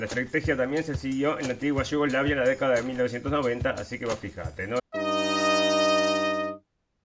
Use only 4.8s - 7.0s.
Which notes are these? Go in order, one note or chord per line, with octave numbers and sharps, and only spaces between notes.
G2 D#4 D#5